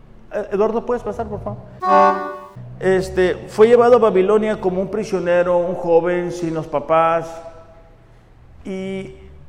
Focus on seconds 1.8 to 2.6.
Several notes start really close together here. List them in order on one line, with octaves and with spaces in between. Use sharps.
F#4 G3 D4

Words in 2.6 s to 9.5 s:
Este, fue llevado a Babilonia como un prisionero, un joven, sin los papás, y